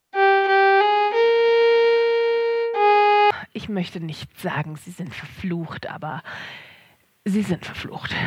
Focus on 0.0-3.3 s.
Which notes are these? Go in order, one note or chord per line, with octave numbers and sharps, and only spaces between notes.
G4
G4
G#4
A#4
G#4